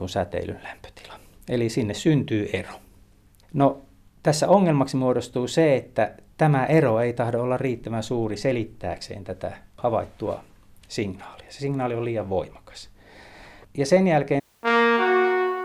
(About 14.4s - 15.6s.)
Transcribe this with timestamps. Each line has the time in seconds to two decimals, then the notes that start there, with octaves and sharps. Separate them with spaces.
14.64 A#3
14.98 F#4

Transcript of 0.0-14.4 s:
kuin säteilyn lämpötila. Eli sinne syntyy ero. No, tässä ongelmaksi muodostuu se, että tämä ero ei tahdo olla riittävän suuri selittääkseen tätä havaittua signaalia. Se signaali on liian voimakas. Ja sen jälkeen,